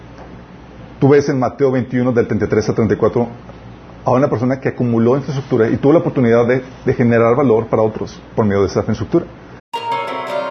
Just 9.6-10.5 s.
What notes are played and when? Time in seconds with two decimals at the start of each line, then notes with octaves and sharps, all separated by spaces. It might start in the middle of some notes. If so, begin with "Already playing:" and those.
9.73 A2 A#4 A#5
9.92 F4 A4 C#5 G#5
10.07 F#3 C4 E4
10.27 F#3 G3 D#4 F4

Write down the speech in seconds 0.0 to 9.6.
Tú ves en Mateo 21 del 33 a 34 a una persona que acumuló infraestructura y tuvo la oportunidad de, de generar valor para otros por medio de esa infraestructura.